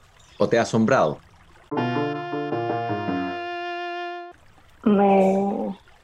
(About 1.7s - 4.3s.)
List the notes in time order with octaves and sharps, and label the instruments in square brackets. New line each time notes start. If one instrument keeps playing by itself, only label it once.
[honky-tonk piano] D3
[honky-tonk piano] B2 [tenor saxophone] F4
[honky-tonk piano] D3
[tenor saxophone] F4
[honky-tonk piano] D3
[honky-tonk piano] A#2 [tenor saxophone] F4
[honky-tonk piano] A#2
G#2
F#2